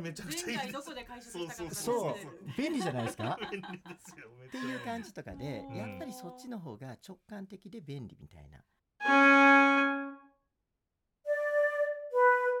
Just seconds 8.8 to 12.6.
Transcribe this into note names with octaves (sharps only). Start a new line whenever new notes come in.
C#4 G#5
D5
B4